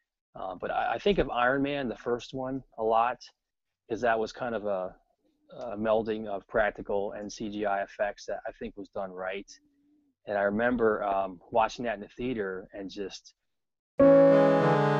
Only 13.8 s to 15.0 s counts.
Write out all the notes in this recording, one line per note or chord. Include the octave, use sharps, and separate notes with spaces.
E3 C#4
G#3
D3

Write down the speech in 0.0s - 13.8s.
Uh, but I, I, think of Iron Man, the first one, a lot because that was kind of a, a melding of practical and CGI effects that I think was done right. And I remember um, watching that in the theater and just,